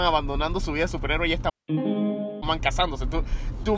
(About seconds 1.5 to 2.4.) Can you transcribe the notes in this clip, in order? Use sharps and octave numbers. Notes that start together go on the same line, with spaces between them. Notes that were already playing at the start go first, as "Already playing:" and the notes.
D#3
C4
G#3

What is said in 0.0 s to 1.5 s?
abandonando su vida de superhéroe y este